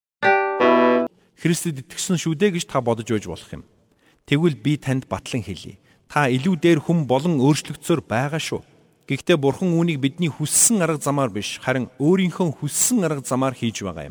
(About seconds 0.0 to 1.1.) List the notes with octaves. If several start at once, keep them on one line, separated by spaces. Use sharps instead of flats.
D4 G4
B2 B3 E4 B4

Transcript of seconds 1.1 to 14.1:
Христэд итгэсэн шүү дээ гэж та бодож байж болох юм. Тэгвэл би танд батлан хэлье. Та илүү дээр хүн болон өөрчлөгцөөр байгаа шүү. Гэхдээ Бурхан үүнийг бидний хүссэн арга замаар биш, харин өөрийнхөө хүссэн арга замаар хийж байгаа